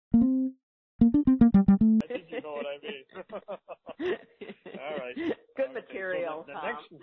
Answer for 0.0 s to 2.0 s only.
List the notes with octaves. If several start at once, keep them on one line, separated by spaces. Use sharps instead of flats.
A#3
C4
A#3
D4
C4
A#3
G3
G3
A3